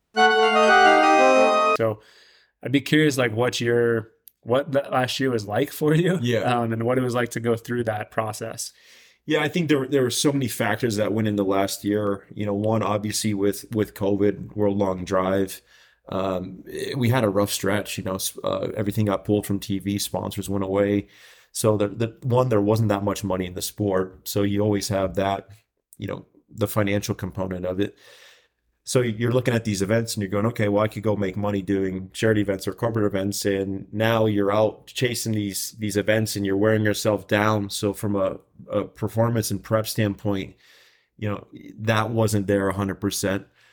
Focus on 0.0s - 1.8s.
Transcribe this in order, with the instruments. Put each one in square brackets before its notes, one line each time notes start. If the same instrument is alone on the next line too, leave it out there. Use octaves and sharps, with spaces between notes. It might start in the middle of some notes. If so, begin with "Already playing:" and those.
[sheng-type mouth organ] A3 F#5 F#6
A3 F#5 F#6
F5 F6
A3 D#5 D#6
G6
G4 F#5 F#6
D#4 F5 F6
G4 D#5 D#6
C4
A3
A3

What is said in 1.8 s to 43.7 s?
So I'd be curious like what your what that last year was like for you. Yeah. Um, and what it was like to go through that process. Yeah, I think there there were so many factors that went into last year. You know, one obviously with with COVID, world long drive. Um, we had a rough stretch. You know, uh, everything got pulled from TV. Sponsors went away. So the, the one, there wasn't that much money in the sport. So you always have that, you know, the financial component of it. So you're looking at these events and you're going, okay, well, I could go make money doing charity events or corporate events. And now you're out chasing these, these events and you're wearing yourself down. So from a, a performance and prep standpoint, you know, that wasn't there hundred percent.